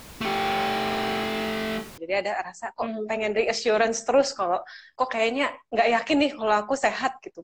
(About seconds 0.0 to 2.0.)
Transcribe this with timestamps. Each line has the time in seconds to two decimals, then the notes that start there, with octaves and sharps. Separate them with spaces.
0.21 A3 G4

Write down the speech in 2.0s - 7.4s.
Jadi ada rasa kok hmm. pengen reassurance terus kalau kok kayaknya nggak yakin nih kalau aku sehat gitu.